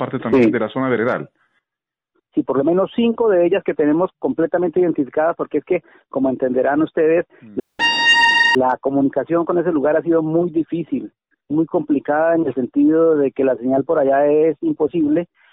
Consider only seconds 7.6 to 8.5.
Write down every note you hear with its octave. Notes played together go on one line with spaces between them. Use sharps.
A#5